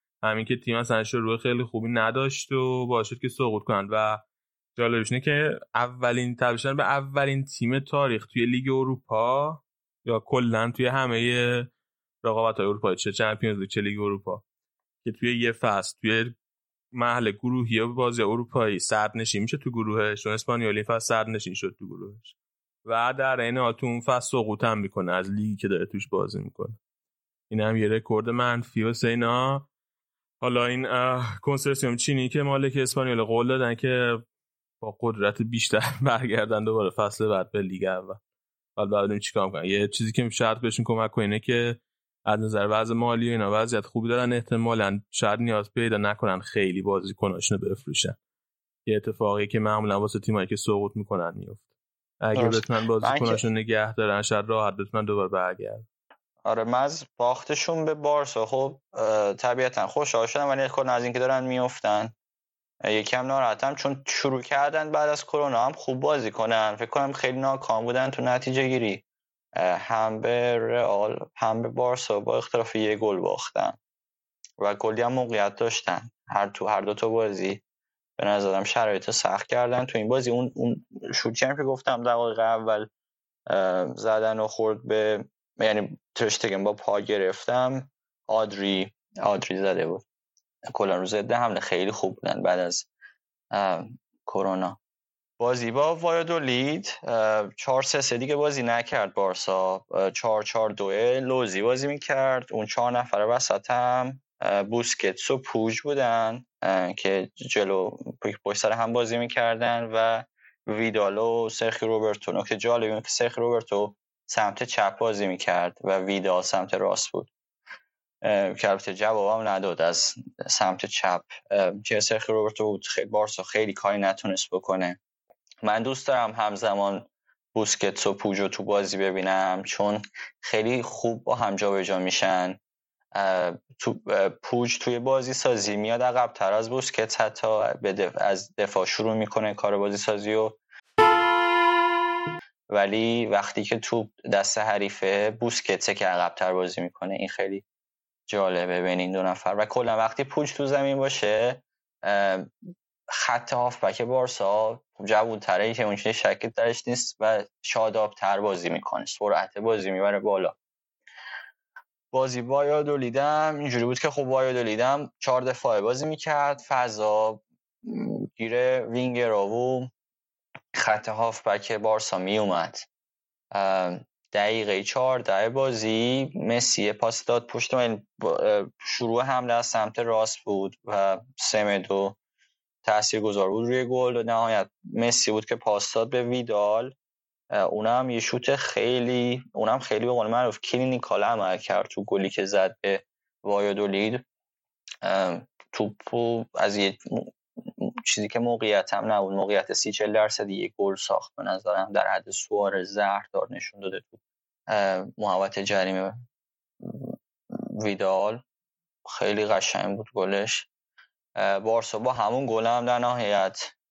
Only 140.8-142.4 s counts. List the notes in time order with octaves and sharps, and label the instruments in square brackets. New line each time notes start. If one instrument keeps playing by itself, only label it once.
[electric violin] F4 [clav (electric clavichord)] A4 [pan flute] B5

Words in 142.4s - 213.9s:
ولی وقتی که تو دست حریفه بوسکتسه که عقب تر بازی می‌کنه این خیلی جالبه بین این دو نفر. و کلا وقتی پوج تو زمین باشه خط هافبک بارسا جوون تره که اونچه شکل درش نیست و شاداب تر بازی می‌کنه سرعت بازی می‌بره بالا. بازی با لیدم اینجوری بود که خب با لیدم چهار دفاعه بازی می‌کرد فضا گیر وینگر و خط هافبک بارسا میومد دقیقه چهارده بازی مسی پاس داد پشت من شروع حمله از سمت راست بود و سمدو تأثیر گذار بود روی گل. و نهایت مسی بود که پاس داد به ویدال. اونم یه شوت خیلی اونم خیلی به قول معروف clinical عمل کرد تو گلی که زد به وایادولید. توپو از یه چیزی که موقعیت هم نبود. موقعیت سی چل درصدی یک گل ساخت به نظرم. در حد سوارز زهردار نشون داده تو محوت جریمه ویدال. خیلی قشنگ بود گلش. بارسا با همون گل هم در نهایت